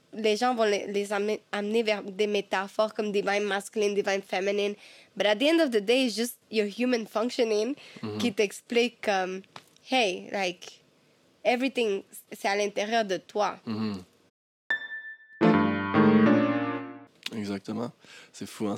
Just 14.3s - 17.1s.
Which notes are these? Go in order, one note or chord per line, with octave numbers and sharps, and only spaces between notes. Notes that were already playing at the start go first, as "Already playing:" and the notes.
A6
E3 F3 A3 D4 F4
G2
A2 D#3 G#3 A3
A#2 C#4 D4